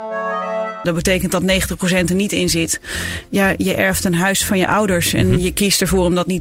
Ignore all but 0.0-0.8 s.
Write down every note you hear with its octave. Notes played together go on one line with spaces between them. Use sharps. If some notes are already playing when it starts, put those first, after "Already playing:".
Already playing: A3
F#3 C#5
D#5
A3 E5
E5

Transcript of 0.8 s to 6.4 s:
Dat betekent dat 90% er niet in zit. Ja, je erft een huis van je ouders en je kiest ervoor om dat niet